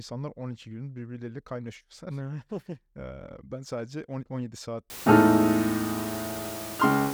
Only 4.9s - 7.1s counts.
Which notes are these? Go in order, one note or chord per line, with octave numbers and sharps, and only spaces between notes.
E2 A2 G#3 D#4 A4 F6
C#2 C6 F6